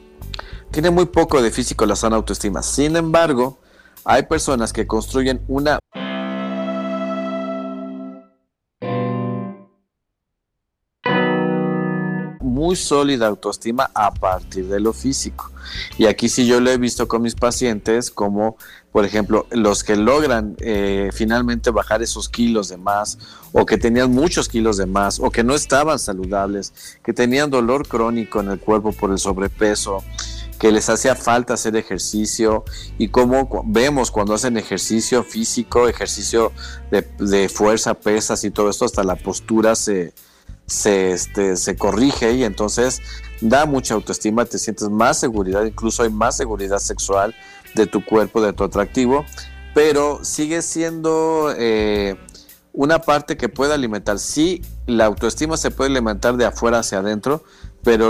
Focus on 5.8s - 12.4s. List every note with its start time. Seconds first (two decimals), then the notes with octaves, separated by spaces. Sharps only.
5.95 G3 C4 C5 E5
8.82 B2 G3 D4 F4 B4
11.06 D#3 F#3 B3 B4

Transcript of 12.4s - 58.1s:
muy sólida autoestima a partir de lo físico. Y aquí sí yo lo he visto con mis pacientes como, por ejemplo, los que logran eh, finalmente bajar esos kilos de más o que tenían muchos kilos de más o que no estaban saludables, que tenían dolor crónico en el cuerpo por el sobrepeso que les hacía falta hacer ejercicio y como vemos cuando hacen ejercicio físico, ejercicio de, de fuerza, pesas y todo esto, hasta la postura se, se, este, se corrige y entonces da mucha autoestima, te sientes más seguridad, incluso hay más seguridad sexual de tu cuerpo, de tu atractivo, pero sigue siendo eh, una parte que puede alimentar. Sí, la autoestima se puede alimentar de afuera hacia adentro, pero